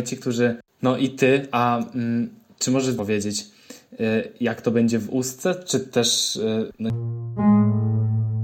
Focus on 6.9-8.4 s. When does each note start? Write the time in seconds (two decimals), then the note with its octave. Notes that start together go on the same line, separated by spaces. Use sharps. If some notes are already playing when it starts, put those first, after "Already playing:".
Already playing: A#2
7.37 A2 G#3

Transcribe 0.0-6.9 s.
ci, którzy, no i ty, a mm, czy możesz powiedzieć, y, jak to będzie w Ustce, czy też, y, no